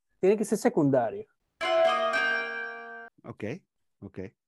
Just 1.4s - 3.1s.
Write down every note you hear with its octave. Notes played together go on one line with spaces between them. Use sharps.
E4 F4 F#5
A#3 D#5 D#6
A#3 C#4 G5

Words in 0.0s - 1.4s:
tiene que ser secundario,